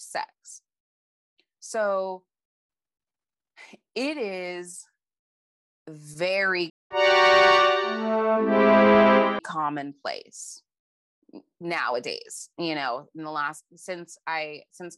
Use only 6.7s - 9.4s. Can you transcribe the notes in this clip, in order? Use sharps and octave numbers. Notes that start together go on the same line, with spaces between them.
F#4 G4 D5 F#5 A#5
A3
G#3 C4 E4 G4